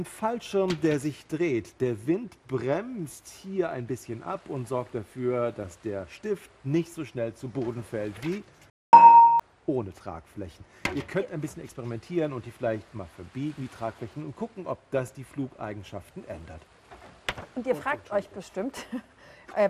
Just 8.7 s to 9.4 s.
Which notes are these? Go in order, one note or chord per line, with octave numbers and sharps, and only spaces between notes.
A#5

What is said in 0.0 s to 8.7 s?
Fallschirm, der sich dreht. Der Wind bremst hier ein bisschen ab und sorgt dafür, dass der Stift nicht so schnell zu Boden fällt wie